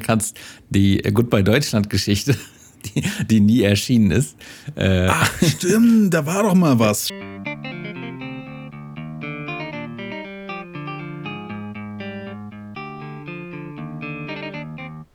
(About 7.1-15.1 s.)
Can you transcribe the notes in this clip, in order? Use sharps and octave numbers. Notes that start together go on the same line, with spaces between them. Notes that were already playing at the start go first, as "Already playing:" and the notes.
Already playing: G3
G2
D2 D4
C4
F3
G#3
C3
A#3
D2 C4
D2
D2
D#2
D3
D#2 F4
D#4
A#2 D4
G3
D#4
G3
F3 G4
D3
G4
F3
G#2 G#4
G#2
G#2
G3
G#2
G#2
D2 G4
D3
F3
D3
D#2
D3
G3 D#4
D4
D#4
D#2 D4
D#2 C4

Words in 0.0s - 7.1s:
kannst, die äh, Goodbye Deutschland Geschichte, die, die nie erschienen ist. Äh, Ach, stimmt, da war doch mal was.